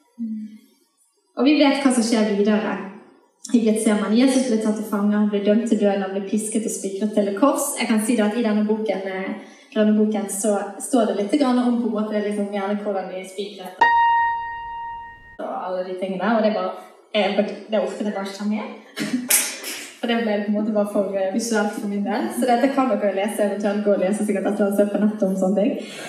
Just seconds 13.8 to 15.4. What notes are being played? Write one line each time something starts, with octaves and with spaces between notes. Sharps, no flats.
A#5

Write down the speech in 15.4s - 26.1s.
og alle de tingene. Og det er bare, det er ofte det bare ikke med. For det ble på en måte bare for eh, visuelt for min del. Så dette kan dere lese, eventuelt gå og lese sikkert et eller annet på nettet om sånne ting.